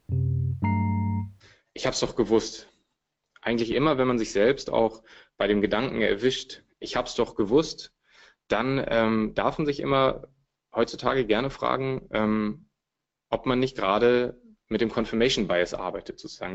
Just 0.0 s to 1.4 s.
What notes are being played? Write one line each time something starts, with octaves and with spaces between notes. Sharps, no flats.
F#2 C3
G2 F#3 A3 A#5 C7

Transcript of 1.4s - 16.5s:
ich habe es doch gewusst. Eigentlich immer, wenn man sich selbst auch bei dem Gedanken erwischt, ich habe es doch gewusst, dann ähm, darf man sich immer heutzutage gerne fragen, ähm, ob man nicht gerade mit dem Confirmation Bias arbeitet sozusagen.